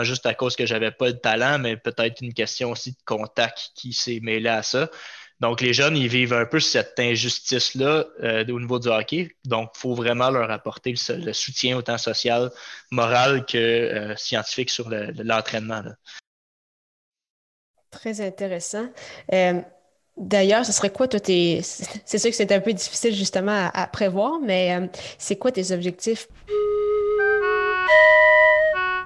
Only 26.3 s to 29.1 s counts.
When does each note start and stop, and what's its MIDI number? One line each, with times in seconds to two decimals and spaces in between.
26.49 27.71 68
27.19 27.36 79
27.42 27.85 66
27.88 28.72 75
27.88 28.56 83
28.74 28.99 66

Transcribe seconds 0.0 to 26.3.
juste à cause que j'avais pas de talent, mais peut-être une question aussi de contact qui s'est mêlée à ça. Donc, les jeunes, ils vivent un peu cette injustice-là euh, au niveau du hockey. Donc, il faut vraiment leur apporter le, soutien autant social, moral que euh, scientifique sur l'entraînement. Très intéressant. Euh, d'ailleurs, ce serait quoi, toi, tes... c'est sûr que c'est un peu difficile justement à, prévoir, mais c'est quoi tes objectifs